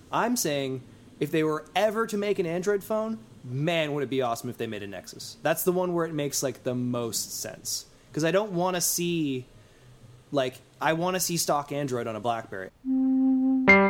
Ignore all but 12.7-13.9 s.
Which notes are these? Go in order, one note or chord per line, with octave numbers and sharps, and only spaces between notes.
C4
G3 C7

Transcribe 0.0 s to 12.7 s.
I'm saying if they were ever to make an Android phone, man, would it be awesome if they made a Nexus. That's the one where it makes like the most sense because I don't want to see like I want to see stock Android on a BlackBerry.